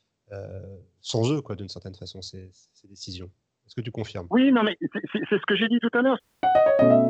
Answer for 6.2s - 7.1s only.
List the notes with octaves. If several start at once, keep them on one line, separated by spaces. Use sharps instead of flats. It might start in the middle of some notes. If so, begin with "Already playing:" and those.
F#5
D#5
C#5
B2 A3 C#4 D#5
E5